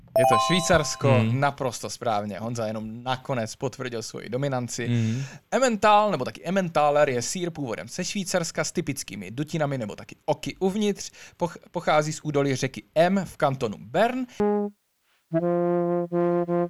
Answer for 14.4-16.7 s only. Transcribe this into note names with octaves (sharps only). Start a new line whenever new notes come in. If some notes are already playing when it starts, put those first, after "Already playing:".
Already playing: G#3
E3
F3
F3
F3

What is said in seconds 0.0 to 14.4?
Je to Švýcarsko, Hmm. mm. naprosto správně. Honza jenom nakonec potvrdil svoji dominanci. Mm. Emmental, nebo taky Emmentaler, je sír původem ze Švýcarska s typickými dutinami nebo taky oky uvnitř. Poch- pochází z údolí řeky M v kantonu Bern